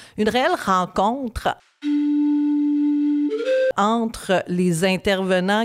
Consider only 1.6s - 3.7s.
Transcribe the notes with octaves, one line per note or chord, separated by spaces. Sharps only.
D4
A4
A#4
C5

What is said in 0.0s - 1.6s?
une réelle rencontre